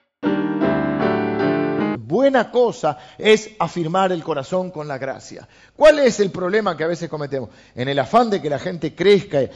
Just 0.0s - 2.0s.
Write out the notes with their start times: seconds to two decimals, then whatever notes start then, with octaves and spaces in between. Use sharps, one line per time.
0.23 D#3 G3 A#3 D4
0.61 D2 D3 G3 C4 E4
0.99 A2 F#3 A3 D4 G4
1.39 D3 F3 A3 D4 G4
1.78 D#3 G#3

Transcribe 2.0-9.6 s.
Buena cosa es afirmar el corazón con la gracia. ¿Cuál es el problema que a veces cometemos? En el afán de que la gente crezca